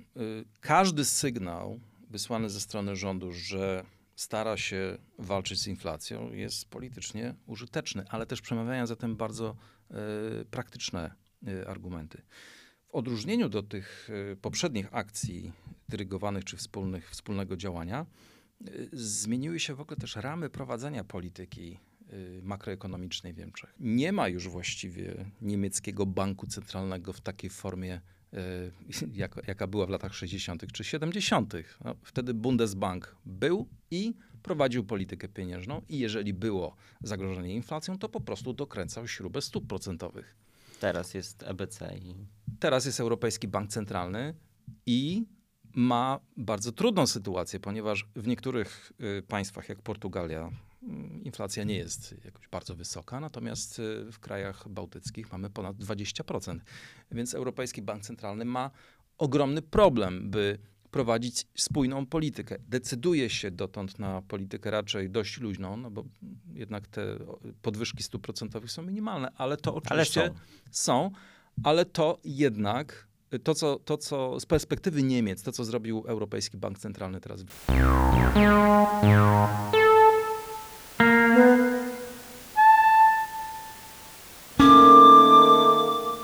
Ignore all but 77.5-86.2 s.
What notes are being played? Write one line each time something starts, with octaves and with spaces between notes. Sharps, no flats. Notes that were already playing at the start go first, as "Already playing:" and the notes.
C2
B1
G#3
G#2
A4
A#3
B3
A5
D#3 A3 A#3 C#4 D6